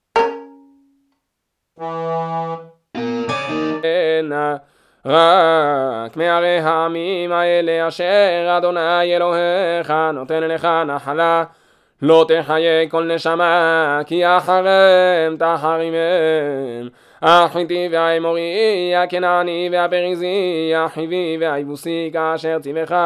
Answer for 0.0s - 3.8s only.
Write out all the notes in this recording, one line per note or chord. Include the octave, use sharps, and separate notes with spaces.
C#4 A#4
E3
B3 F4 A#4
C#3 C#5 D5 G#5
D#2 D#4 A#4